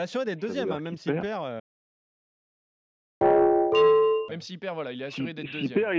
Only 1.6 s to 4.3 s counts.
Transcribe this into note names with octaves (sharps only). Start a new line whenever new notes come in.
F4 G#4 C#5 D#5 G5
A4 C6 F7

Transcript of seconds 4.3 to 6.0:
Même s'il perd, voilà, il est assuré S'il d'être s'il deuxième. perd, il